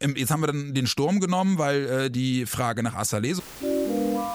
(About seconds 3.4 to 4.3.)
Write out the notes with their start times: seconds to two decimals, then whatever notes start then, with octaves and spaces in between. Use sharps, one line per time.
3.60 C#4 E4 F#4 D5
3.85 G#3 B3 D4 A#4 B4 F5
4.13 F5 B5 D6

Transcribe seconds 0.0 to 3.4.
Ähm, jetzt haben wir dann den Sturm genommen, weil äh, die Frage nach Assalé so